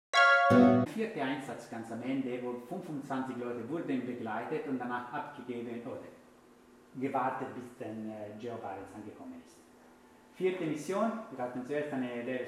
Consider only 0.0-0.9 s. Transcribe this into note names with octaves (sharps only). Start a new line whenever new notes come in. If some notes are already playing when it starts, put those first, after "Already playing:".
C#5 F5 C#6 F6 G#6 B6
A#2 G3 B3 F#4 E5